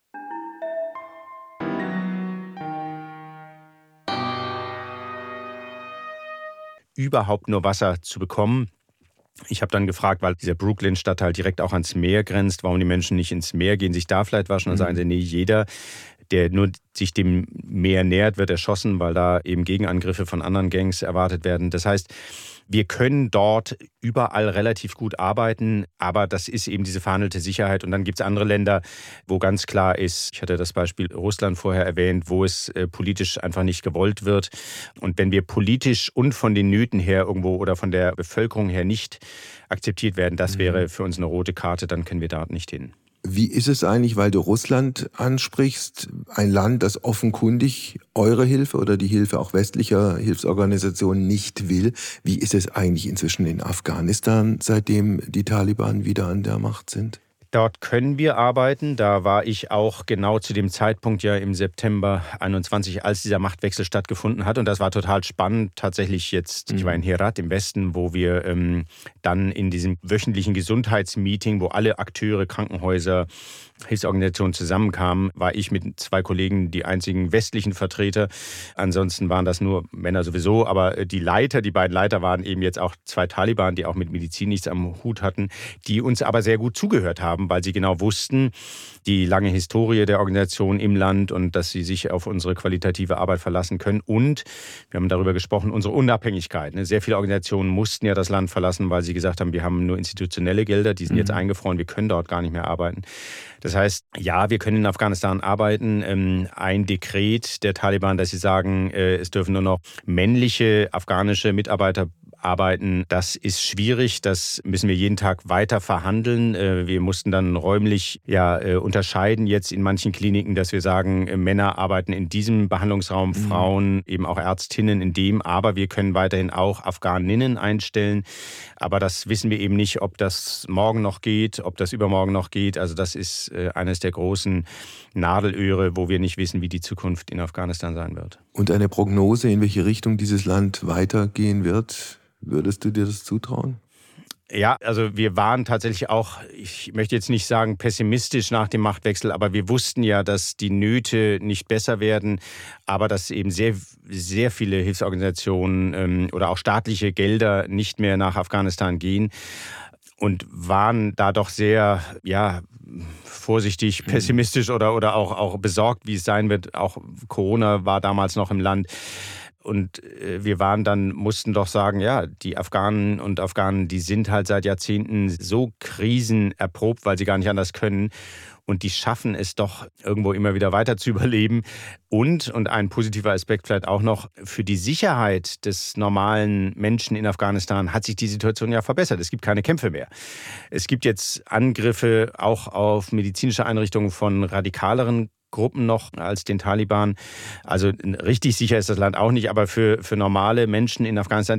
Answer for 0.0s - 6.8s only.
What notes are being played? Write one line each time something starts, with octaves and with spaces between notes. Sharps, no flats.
D4
E4
E5
C6
D#3 G3 B3 C#4 E4
F#3 A#6
D#3 G5
G2 B2 G4 D#5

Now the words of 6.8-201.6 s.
überhaupt nur Wasser zu bekommen. Ich habe dann gefragt, weil dieser Brooklyn-Stadtteil direkt auch ans Meer grenzt, warum die Menschen nicht ins Meer gehen, sich da vielleicht waschen. Dann mhm. sagen sie, nee, jeder, der nur sich dem Meer nähert, wird erschossen, weil da eben Gegenangriffe von anderen Gangs erwartet werden. Das heißt, wir können dort überall relativ gut arbeiten, aber das ist eben diese verhandelte Sicherheit. Und dann gibt es andere Länder, wo ganz klar ist, ich hatte das Beispiel Russland vorher erwähnt, wo es äh, politisch einfach nicht gewollt wird. Und wenn wir politisch und von den Nöten her irgendwo oder von der Bevölkerung her nicht akzeptiert werden, das mhm. wäre für uns eine rote Karte, dann können wir dort nicht hin. Wie ist es eigentlich, weil du Russland ansprichst, ein Land, das offenkundig eure Hilfe oder die Hilfe auch westlicher Hilfsorganisationen nicht will? Wie ist es eigentlich inzwischen in Afghanistan, seitdem die Taliban wieder an der Macht sind? Dort können wir arbeiten. Da war ich auch genau zu dem Zeitpunkt ja im September 21, als dieser Machtwechsel stattgefunden hat. Und das war total spannend. Tatsächlich jetzt, mhm. ich war in Herat im Westen, wo wir ähm, dann in diesem wöchentlichen Gesundheitsmeeting, wo alle Akteure, Krankenhäuser, Hilfsorganisationen zusammenkamen, war ich mit zwei Kollegen die einzigen westlichen Vertreter. Ansonsten waren das nur Männer sowieso, aber die Leiter, die beiden Leiter waren eben jetzt auch zwei Taliban, die auch mit Medizin nichts am Hut hatten, die uns aber sehr gut zugehört haben, weil sie genau wussten, die lange Historie der Organisation im Land und dass sie sich auf unsere qualitative Arbeit verlassen können. Und wir haben darüber gesprochen, unsere Unabhängigkeit. Ne? Sehr viele Organisationen mussten ja das Land verlassen, weil sie gesagt haben, wir haben nur institutionelle Gelder, die sind jetzt mhm. eingefroren, wir können dort gar nicht mehr arbeiten. Das heißt, ja, wir können in Afghanistan arbeiten. Ähm, ein Dekret der Taliban, dass sie sagen, äh, es dürfen nur noch männliche afghanische Mitarbeiter arbeiten. Das ist schwierig, das müssen wir jeden Tag weiter verhandeln. Äh, wir mussten dann räumlich ja äh, unterscheiden jetzt in manchen Kliniken, dass wir sagen, äh, Männer arbeiten in diesem Behandlungsraum, mhm. Frauen eben auch Ärztinnen in dem, aber wir können weiterhin auch Afghaninnen einstellen. Aber das wissen wir eben nicht, ob das morgen noch geht, ob das übermorgen noch geht. Also das ist eines der großen Nadelöhre, wo wir nicht wissen, wie die Zukunft in Afghanistan sein wird. Und eine Prognose, in welche Richtung dieses Land weitergehen wird? Würdest du dir das zutrauen? Ja, also wir waren tatsächlich auch, ich möchte jetzt nicht sagen pessimistisch nach dem Machtwechsel, aber wir wussten ja, dass die Nöte nicht besser werden, aber dass eben sehr, sehr viele Hilfsorganisationen ähm, oder auch staatliche Gelder nicht mehr nach Afghanistan gehen und waren da doch sehr, ja, vorsichtig, mhm. pessimistisch oder, oder auch, auch besorgt, wie es sein wird. Auch Corona war damals noch im Land. Und äh, wir waren dann, mussten doch sagen, ja, die Afghanen und Afghanen, die sind halt seit Jahrzehnten so krisenerprobt, weil sie gar nicht anders können. Und die schaffen es doch irgendwo immer wieder weiter zu überleben. Und, und ein positiver Aspekt vielleicht auch noch, für die Sicherheit des normalen Menschen in Afghanistan hat sich die Situation ja verbessert. Es gibt keine Kämpfe mehr. Es gibt jetzt Angriffe auch auf medizinische Einrichtungen von radikaleren Gruppen noch als den Taliban. Also richtig sicher ist das Land auch nicht, aber für, für normale Menschen in Afghanistan,